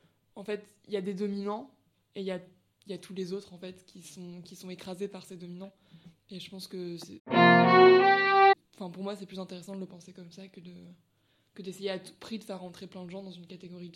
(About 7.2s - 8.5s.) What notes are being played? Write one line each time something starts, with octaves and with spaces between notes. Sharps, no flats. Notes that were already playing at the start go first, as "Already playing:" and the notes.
C3 F3 A#3 F4
F#4
G4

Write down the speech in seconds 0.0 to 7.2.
en fait, il y a des dominants et il y a, y a tous les autres en fait qui sont qui sont écrasés par ces dominants. Et je pense que,